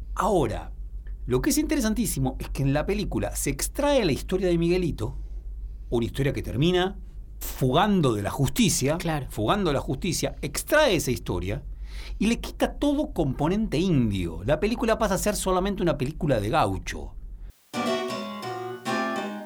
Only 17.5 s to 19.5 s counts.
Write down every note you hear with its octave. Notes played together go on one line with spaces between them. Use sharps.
D#2 G#2 A#3 B3 D4
A#3 B3 F#4 E5
F#2 G#3 C#4
A#2 F3 F#4
A3 C4 F4 G4 D5 G#5
G#3 D#4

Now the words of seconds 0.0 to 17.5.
Ahora, lo que es interesantísimo es que en la película se extrae la historia de Miguelito, una historia que termina fugando de la justicia, Claro. fugando de la justicia, extrae esa historia y le quita todo componente indio. La película pasa a ser solamente una película de gaucho.